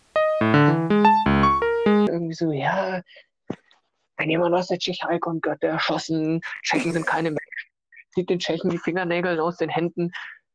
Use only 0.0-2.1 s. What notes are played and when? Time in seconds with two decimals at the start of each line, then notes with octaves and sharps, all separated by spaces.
0.16 D#5
0.41 A2
0.54 D3
0.68 E3
0.90 G#3
1.05 A5
1.26 C#2
1.43 C#6
1.62 A#4
1.86 G#3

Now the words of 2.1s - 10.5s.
irgendwie so, ja, wenn jemand aus der Tschechei kommt, Gott erschossen, Tschechen sind keine Menschen, zieht den Tschechen die Fingernägel aus den Händen.